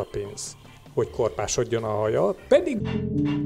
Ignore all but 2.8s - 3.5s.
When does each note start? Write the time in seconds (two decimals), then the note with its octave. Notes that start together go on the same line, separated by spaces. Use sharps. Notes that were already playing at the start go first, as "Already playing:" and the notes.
Already playing: F1 A3
2.94 G#3
3.13 D3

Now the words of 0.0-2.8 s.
a pénz, hogy korpásodjon a haja, pedig